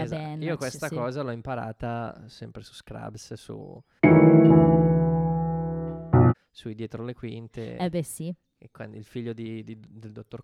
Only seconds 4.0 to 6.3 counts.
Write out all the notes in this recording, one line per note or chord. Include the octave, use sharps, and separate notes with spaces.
D#3 E3 F#3 A3 E4 C#7
D2 E3
B1 F3